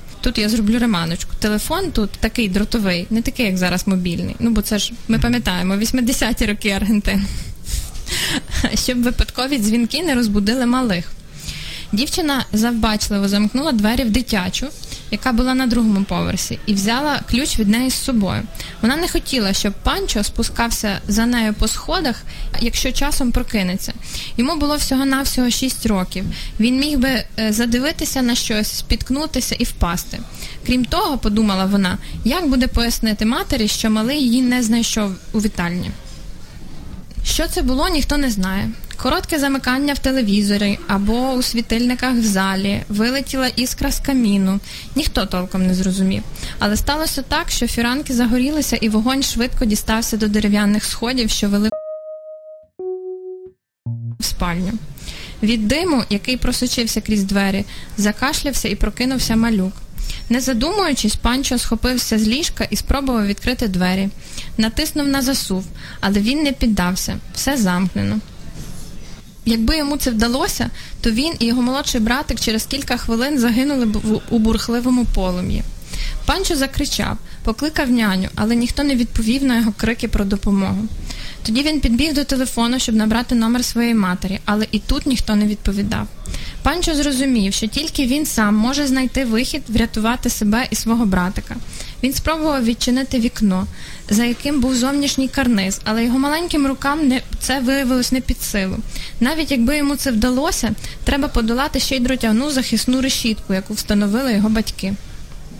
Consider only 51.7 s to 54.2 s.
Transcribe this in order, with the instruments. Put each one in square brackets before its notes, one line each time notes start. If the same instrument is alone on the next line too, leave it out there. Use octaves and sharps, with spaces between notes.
[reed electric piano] D#5
F#4
A#2